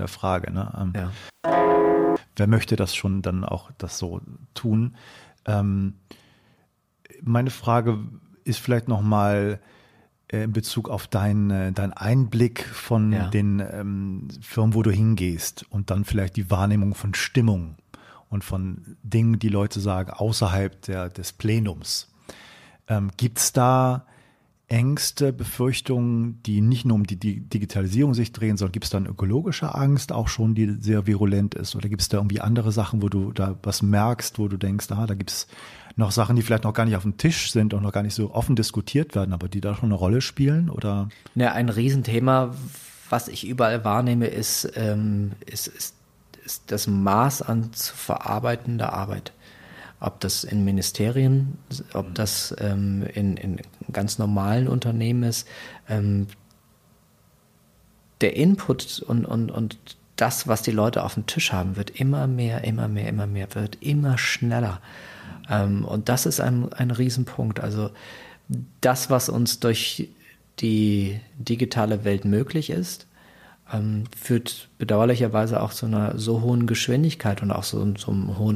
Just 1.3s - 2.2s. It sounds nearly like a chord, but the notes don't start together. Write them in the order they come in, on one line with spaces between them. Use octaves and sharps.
E3 C#3 F3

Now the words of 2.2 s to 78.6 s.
Wer möchte das schon dann auch das so tun? Ähm, meine Frage ist vielleicht nochmal, äh, in Bezug auf deinen äh, dein Einblick von ja. den ähm, Firmen, wo du hingehst und dann vielleicht die Wahrnehmung von Stimmung und von Dingen, die Leute sagen, außerhalb der, des Plenums. Ähm, Gibt es da Ängste, Befürchtungen, die nicht nur um die, Digitalisierung sich drehen, sondern gibt es dann ökologische Angst auch schon, die sehr virulent ist? Oder gibt es da irgendwie andere Sachen, wo du da was merkst, wo du denkst, ah, da gibt es noch Sachen, die vielleicht noch gar nicht auf dem Tisch sind und noch gar nicht so offen diskutiert werden, aber die da schon eine Rolle spielen? Oder? Ja, ein Riesenthema, was ich überall wahrnehme, ist, ähm, ist, ist, ist das Maß an zu verarbeitender Arbeit ob das in Ministerien, ob das ähm, in, in ganz normalen Unternehmen ist. Ähm, der Input und, und, und das, was die Leute auf dem Tisch haben, wird immer mehr, immer mehr, immer mehr, wird immer schneller. Ähm, und das ist ein, ein Riesenpunkt. Also das, was uns durch die digitale Welt möglich ist, ähm, führt bedauerlicherweise auch zu einer so hohen Geschwindigkeit und auch so, so einem hohen